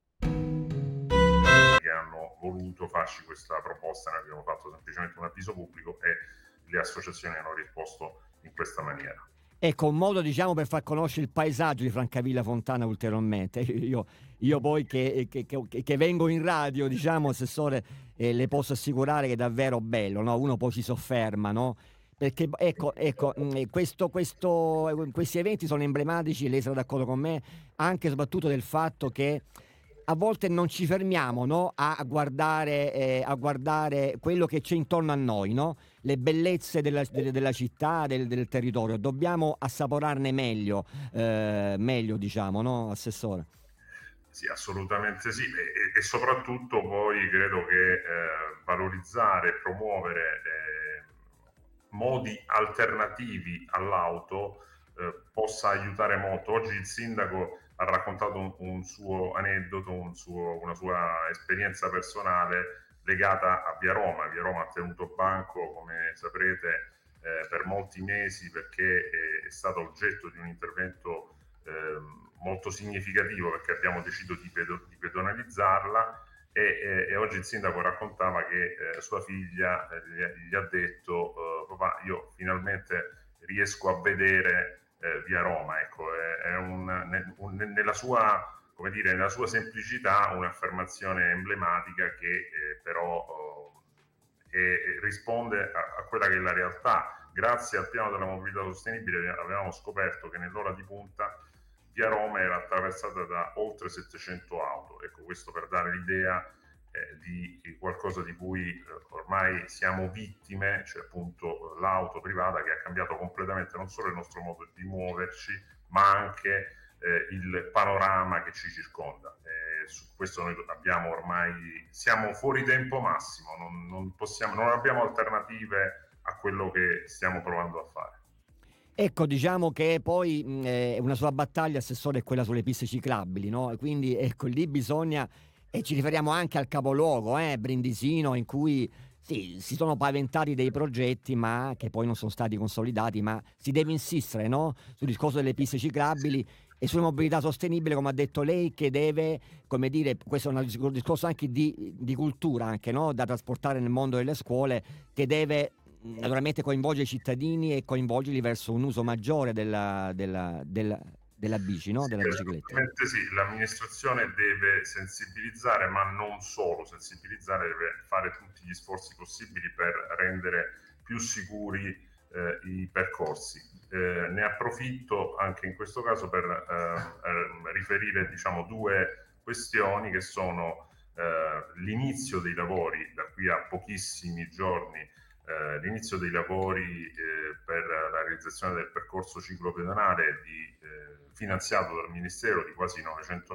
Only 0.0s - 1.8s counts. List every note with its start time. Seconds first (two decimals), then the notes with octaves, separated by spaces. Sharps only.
0.22 D#3 B3
0.70 C#3
1.10 C#2 F3 B4
1.44 C3 A#3 C5 E5